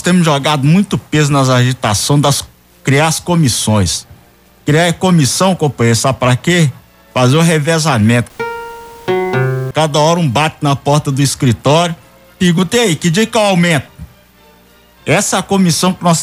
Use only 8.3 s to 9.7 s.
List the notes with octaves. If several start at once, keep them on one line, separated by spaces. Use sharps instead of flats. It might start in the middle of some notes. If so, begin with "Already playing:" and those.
A#4
F#3
C3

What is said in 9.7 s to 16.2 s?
Cada hora um bate na porta do escritório. Perguntei aí, que dia que eu aumento? Essa é a comissão que nós